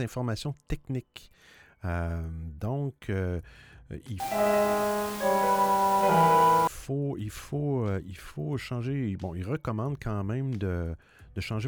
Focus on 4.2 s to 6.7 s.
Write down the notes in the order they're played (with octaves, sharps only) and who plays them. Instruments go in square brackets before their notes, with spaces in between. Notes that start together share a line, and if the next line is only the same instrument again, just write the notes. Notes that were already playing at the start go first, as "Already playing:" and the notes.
Already playing: [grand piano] G5
[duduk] G#3 [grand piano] E5
[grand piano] D#5
E5
D#5
[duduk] G3 [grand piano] C#5
[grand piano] B4
[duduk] G3 [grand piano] B4
[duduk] E3 [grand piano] A#4
[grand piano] B4